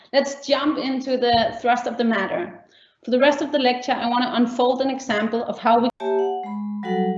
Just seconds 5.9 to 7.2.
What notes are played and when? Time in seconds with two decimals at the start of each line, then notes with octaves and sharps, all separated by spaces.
6.00 A#3 G4 C#5 E5 G#5 A5
6.19 F#5
6.43 G#3 B5
6.83 F#3 G3 F#4 A4 F#5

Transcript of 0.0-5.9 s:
Let's jump into the thrust of the matter. For the rest of the lecture, I want to unfold an example of how we